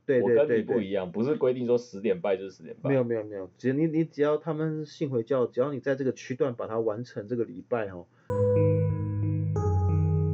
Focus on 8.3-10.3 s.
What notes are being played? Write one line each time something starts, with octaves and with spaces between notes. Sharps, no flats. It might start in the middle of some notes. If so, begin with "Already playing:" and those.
Already playing: G#2 B4
D#3
G#2
D#3
F#2 G#4
D#3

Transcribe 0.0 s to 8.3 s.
对对我跟你不一样，不是规定说十点半就是十点半。没有没有没有，只要你你只要他们信回教，只要你在这个区段把它完成这个礼拜哦，